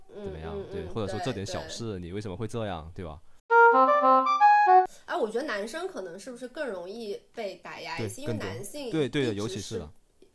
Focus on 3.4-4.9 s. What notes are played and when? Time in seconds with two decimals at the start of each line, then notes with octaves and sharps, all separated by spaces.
3.51 A#4
3.73 C4
3.88 D5
4.02 C4
4.26 D6
4.41 G#5
4.67 F#4